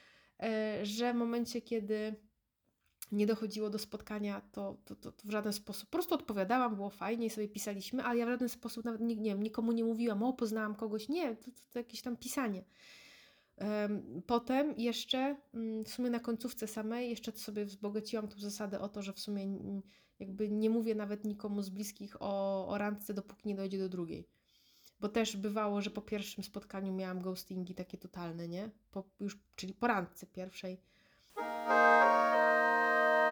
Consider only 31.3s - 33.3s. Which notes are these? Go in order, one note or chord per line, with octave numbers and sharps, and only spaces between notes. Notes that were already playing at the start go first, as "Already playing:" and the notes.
A#3 D#4 G#4 A#4
G#4 C5
A#4 C#5
C5 D#5